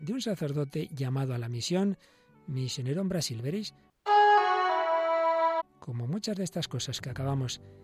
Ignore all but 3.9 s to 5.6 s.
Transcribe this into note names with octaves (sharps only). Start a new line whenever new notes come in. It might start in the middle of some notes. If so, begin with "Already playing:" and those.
G#4
F#4
E4